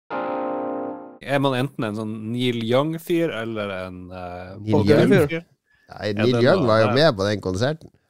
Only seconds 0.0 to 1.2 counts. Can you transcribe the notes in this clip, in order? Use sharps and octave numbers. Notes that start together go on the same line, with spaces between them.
A#3 C4 D4 F4 G#4 A#4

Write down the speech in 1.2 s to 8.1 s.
Er man enten en sånn Neil Young-fyr eller en uh, Neil Dylan-fyr? Nei, Er Neil Young noe var jo med på den konserten.